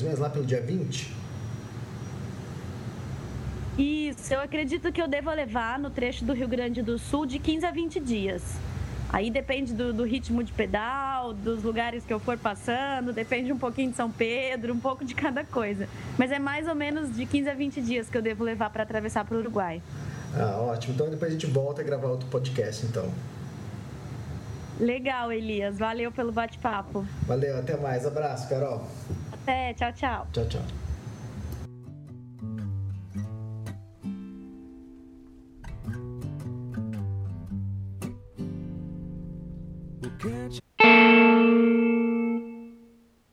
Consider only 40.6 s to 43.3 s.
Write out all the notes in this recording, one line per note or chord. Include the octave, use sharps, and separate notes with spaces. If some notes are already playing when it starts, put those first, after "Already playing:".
A#3 A4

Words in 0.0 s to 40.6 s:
ou menos, lá pelo dia 20. Isso, eu acredito que eu devo levar no trecho do Rio Grande do Sul de 15 a 20 dias. Aí depende do, do, ritmo de pedal, dos lugares que eu for passando, depende um pouquinho de São Pedro, um pouco de cada coisa. Mas é mais ou menos de 15 a 20 dias que eu devo levar para atravessar para o Uruguai. Ah, ótimo. Então depois a gente volta a gravar outro podcast, então. Legal, Elias. Valeu pelo bate-papo. Valeu, até mais. Abraço, Carol. Até, tchau, tchau. Tchau, tchau. Can't